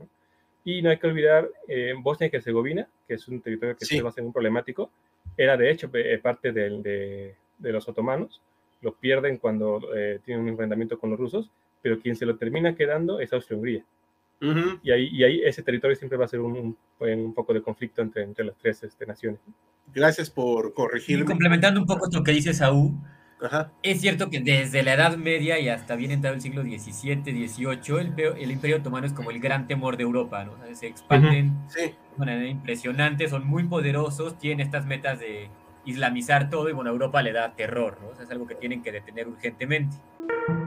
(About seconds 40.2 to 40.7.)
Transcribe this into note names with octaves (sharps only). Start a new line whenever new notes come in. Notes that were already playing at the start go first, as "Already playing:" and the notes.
Already playing: E4
A#4
E3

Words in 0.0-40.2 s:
¿no? Y no hay que olvidar eh, Bosnia y Herzegovina, que es un territorio que se va a ser muy problemático, era de hecho eh, parte de, los otomanos, lo pierden cuando eh, tienen un enfrentamiento con los rusos, pero quien se lo termina quedando es Austria-Hungría. y, ahí, y ahí ese territorio siempre va a ser un, un, poco de conflicto entre, entre las tres este, naciones. Gracias por corregirme. Y complementando un poco lo que dice Saúl, es cierto que desde la Edad Media y hasta bien entrado el siglo XVII, XVIII, el, Imperio Otomano es como el gran temor de Europa, ¿no? se expanden de manera impresionante, son muy poderosos, tienen estas metas de islamizar todo y bueno, a Europa le da terror, ¿no? es algo que tienen que detener urgentemente.